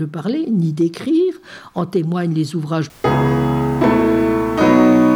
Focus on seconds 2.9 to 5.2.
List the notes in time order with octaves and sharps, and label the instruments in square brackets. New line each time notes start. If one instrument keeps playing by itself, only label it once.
[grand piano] C#2 C#3 E3 B3 G#4
C#2 B2 A3 E4
B2 F#3 B3 D#4